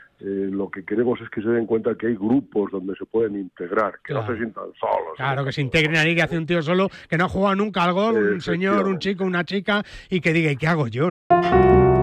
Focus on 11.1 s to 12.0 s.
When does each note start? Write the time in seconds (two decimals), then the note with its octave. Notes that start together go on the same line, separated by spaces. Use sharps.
11.30 F3 F4
11.52 C2 F#4
11.72 C2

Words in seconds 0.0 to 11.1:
eh, lo que queremos es que se den cuenta que hay grupos donde se pueden integrar, que no se sientan solos. Claro, que se integren ahí, que hace un tío solo que no ha jugado nunca al gol, un señor, un chico, una chica, y que diga, ¿y qué hago yo?